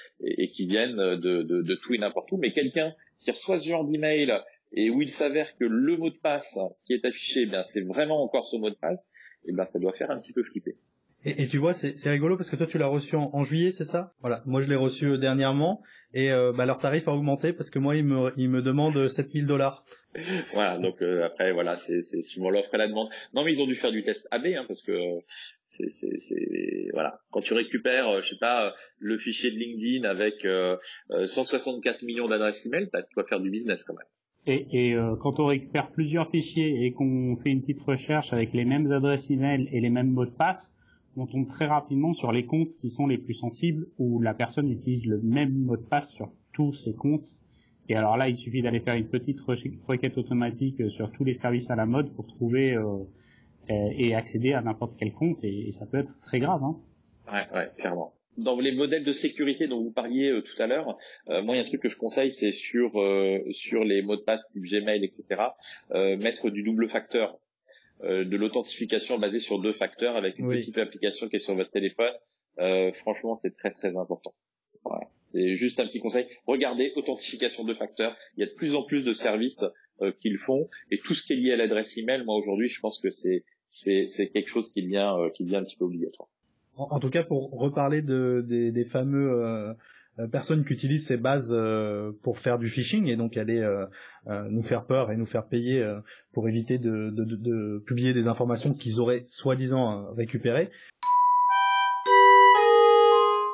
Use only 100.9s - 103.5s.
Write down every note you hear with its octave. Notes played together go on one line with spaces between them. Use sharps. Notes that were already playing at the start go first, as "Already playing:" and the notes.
B5
G5
G4 B4 B5
G#4 A#4 G#5
C6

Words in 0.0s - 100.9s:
et, qui viennent de, de, de tout et n'importe où mais quelqu'un qui reçoit ce genre d'email et où il s'avère que le mot de passe qui est affiché, eh bien c'est vraiment encore ce mot de passe, et eh bien ça doit faire un petit peu flipper. Et, et tu vois, c'est rigolo parce que toi tu l'as reçu en, juillet, c'est ça? Voilà, moi je l'ai reçu euh, dernièrement et euh, bah, leur tarif a augmenté parce que moi ils me ils me demandent 7000 dollars. voilà, donc euh, après voilà, c'est c'est souvent l'offre et la demande. Non mais ils ont dû faire du test AB hein, parce que c'est c'est c'est voilà, quand tu récupères je sais pas le fichier de LinkedIn avec 164 millions d'adresses email, tu dois faire du business quand même. Et, et euh, quand on récupère plusieurs fichiers et qu'on fait une petite recherche avec les mêmes adresses email et les mêmes mots de passe, on tombe très rapidement sur les comptes qui sont les plus sensibles où la personne utilise le même mot de passe sur tous ses comptes. Et alors là, il suffit d'aller faire une petite requête automatique sur tous les services à la mode pour trouver euh, et accéder à n'importe quel compte et, ça peut être très grave. Hein. Ouais, ouais, clairement dans les modèles de sécurité dont vous parliez euh, tout à l'heure, euh, moi il y a un truc que je conseille, c'est sur euh, sur les mots de passe type Gmail, etc. mettre du double facteur, de l'authentification basée sur deux facteurs avec une petite application qui est sur votre téléphone. franchement, c'est très très important. Voilà. C'est juste un petit conseil. Regardez authentification de facteurs. Il y a de plus en plus de services qui le font et tout ce qui est lié à l'adresse email, moi aujourd'hui, je pense que c'est c'est c'est quelque chose qui devient qui devient un petit peu obligatoire. En, tout cas pour reparler de, des, des fameux euh, euh, personnes qui utilisent ces bases euh, pour faire du phishing et donc aller nous faire peur et nous faire payer pour éviter de, de, de, publier des informations qu'ils auraient soi-disant récupérées.